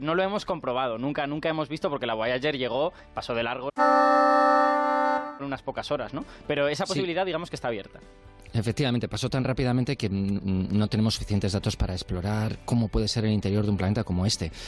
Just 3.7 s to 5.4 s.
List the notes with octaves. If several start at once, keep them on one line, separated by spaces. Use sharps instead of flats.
C4 D4